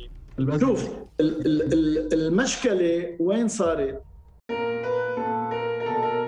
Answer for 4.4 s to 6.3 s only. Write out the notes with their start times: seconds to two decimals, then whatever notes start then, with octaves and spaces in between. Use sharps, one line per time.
4.49 A#2 A#4
4.83 B4
5.17 A#2 A4
5.51 A#4
5.80 A#4
5.86 B2 A4
6.03 A#4